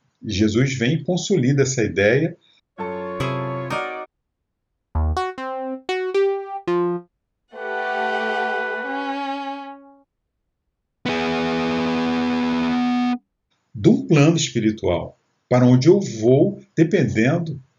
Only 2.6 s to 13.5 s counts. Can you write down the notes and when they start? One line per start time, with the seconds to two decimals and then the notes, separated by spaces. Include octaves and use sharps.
2.78 F#2 F4 A4 C#5 A5
3.20 C3 E4 G#4
3.70 C4 D#4 F#4 A#4 C#5 D5 F#5
4.95 D#2
5.17 F#4
5.38 C4
5.89 F#4
6.14 G4
6.67 F3
7.56 A3 G4 B4 F#5
8.88 C#4
11.06 B3 G#4